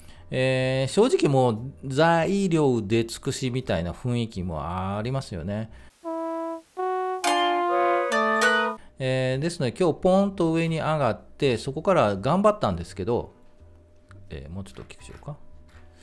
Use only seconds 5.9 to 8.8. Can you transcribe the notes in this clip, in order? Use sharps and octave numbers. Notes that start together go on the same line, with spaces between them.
E4
F#4
D4 F4 F5 G#5 C6
B4 C#5 D#6
A3 D5 D#6
A#4 B4 F#6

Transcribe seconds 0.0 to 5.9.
えー、正直もう材料で尽くしみたいな雰囲気もありますよね。